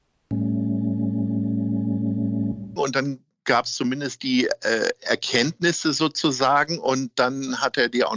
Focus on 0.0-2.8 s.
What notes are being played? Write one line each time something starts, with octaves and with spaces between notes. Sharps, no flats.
A2 G3 A3 C#4